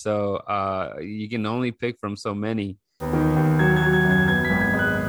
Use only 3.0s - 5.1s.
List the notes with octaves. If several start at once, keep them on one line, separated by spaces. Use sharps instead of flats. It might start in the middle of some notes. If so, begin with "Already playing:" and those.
Already playing: D#2 B3
D#3
D#2
F#3 G#6
G#6
F#3
G#6
F#2
G#6
B3 G#6
B6
G#1
G#6
G#3
F#6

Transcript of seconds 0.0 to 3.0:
So uh, you can only pick from so many.